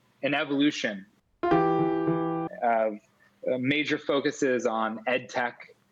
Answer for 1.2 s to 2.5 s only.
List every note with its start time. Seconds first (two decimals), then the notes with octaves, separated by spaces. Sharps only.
1.43 F4
1.51 E3 G4
1.79 E3
2.07 E3